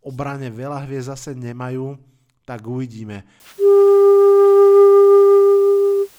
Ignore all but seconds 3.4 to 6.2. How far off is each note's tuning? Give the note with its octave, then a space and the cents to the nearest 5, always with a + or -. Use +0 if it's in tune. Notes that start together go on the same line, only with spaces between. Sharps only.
G4 +30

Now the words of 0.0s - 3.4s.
obrane veľa hviezd zase nemajú, tak uvidíme.